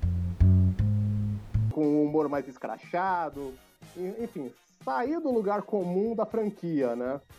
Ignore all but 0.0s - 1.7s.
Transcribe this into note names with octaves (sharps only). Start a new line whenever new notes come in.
F2
F#2
G#2
A2